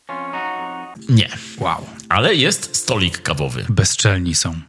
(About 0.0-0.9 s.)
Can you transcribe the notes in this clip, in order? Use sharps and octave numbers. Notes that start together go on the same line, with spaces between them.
F2 C#4 F4
F#3 D#4 F#4
F2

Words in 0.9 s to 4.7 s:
Nie. Wow. Ale jest stolik kawowy. Bezczelni są.